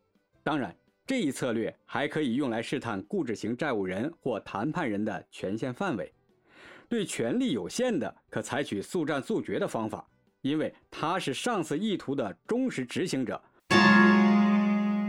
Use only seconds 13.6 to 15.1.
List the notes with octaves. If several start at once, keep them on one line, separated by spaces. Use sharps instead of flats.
F#3 G#3 F4 C#5 A5 A#5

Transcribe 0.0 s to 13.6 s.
当然。这一策略还可以用来试探固执型债务人或谈判人的权限范围。对权力有限的，可采取速战速决的方法，因为他是上司意图的忠实执行者，